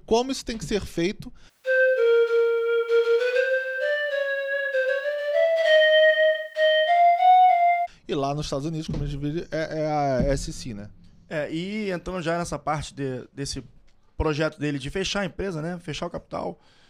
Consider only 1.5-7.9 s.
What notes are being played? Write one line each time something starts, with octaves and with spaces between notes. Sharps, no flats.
C5
A#4
A#4
A#4
A#4
B4
C5
C5
D5
C#5
C5
C#5
D5
D5
E5
E5
D#5
D#5
F5
F#5
F5